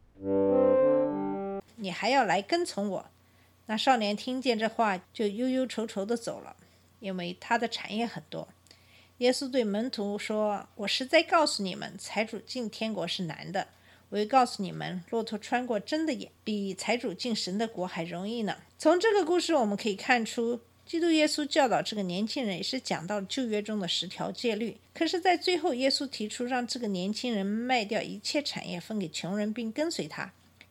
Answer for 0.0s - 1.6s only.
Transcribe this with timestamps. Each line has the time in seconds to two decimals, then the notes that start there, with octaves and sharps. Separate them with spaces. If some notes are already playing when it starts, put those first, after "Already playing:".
0.18 G2
0.48 C4
0.77 D3
1.09 G3